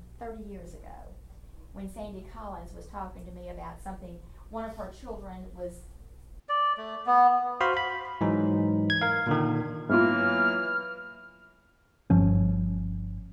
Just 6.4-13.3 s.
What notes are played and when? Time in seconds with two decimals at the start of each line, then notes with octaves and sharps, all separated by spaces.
6.49 D5
6.78 A3
7.06 B3
7.61 F#4 C5 F5 B5
7.77 B5
8.21 G#2 E3 F#3 D#4
8.90 G#6
9.02 A#4 F5
9.27 A#2 D3 D#3
9.90 G#2 E3 F#3 A#3 B3 F4 F6
12.10 G1 F3 C#4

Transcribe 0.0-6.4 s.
30 years ago, when Sandy Collins was talking to me about something, one of her children was